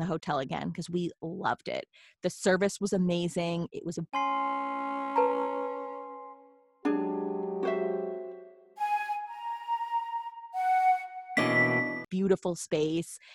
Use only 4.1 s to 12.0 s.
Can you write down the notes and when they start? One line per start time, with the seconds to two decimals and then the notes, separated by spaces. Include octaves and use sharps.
4.14 C#4 G#5 C6 C7
5.16 B4 A5 A#5
6.85 F#3 G#3 D4 G4 G#4
7.63 F#4 C5 E5
8.77 G#5
9.27 A#5
10.54 F#5
11.37 B2 E3 A#3 C#4 D4 D#5 B6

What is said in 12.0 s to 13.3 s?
beautiful space